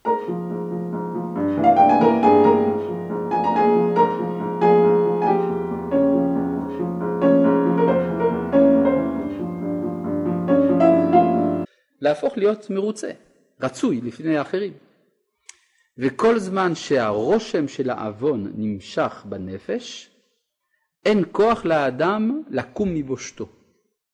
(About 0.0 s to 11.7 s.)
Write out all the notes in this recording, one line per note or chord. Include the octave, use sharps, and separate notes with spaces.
G#2 A#4 A#5
F3
G#2
F3
G#2
F3
G2
E3
F5
G2 G5
G#5
E3 A#4 A#5
G2 G#4 G#5
E3 A#4 A#5
G#2
F3
G#2
F3 G#5
A#5
G#2 G#4 G#5
F3
G#2 A#4 A#5
F3
G#2
F3 G#4 G#5
G#2
F3
G#5
F3 G4 G5
E2
E2
C#3 C#4 C#5
F3
E2
G#2
F3
G#2
F3 C#4 C#5
G#2
F3
A#4
E2 C5
E3
A#4
E2
E3 C#4 C#5
E2
C5
E3
G2
F3
G2
F3
G2
F3
G2 C#4 C#5
F3
E4 E5
G2
F3 F4 F5
G2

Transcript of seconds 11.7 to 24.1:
להפוך להיות מרוצה, רצוי לפני האחרים. וכל זמן שהרושם של העוון נמשך בנפש, אין כוח לאדם לקום מבושתו.